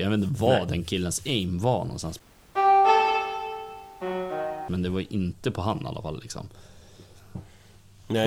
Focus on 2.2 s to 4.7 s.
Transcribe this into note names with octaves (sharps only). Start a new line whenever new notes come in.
G4
A4
F#3
D#3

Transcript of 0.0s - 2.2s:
Jag vet inte Mm. Nej. den killens aim var någonstans,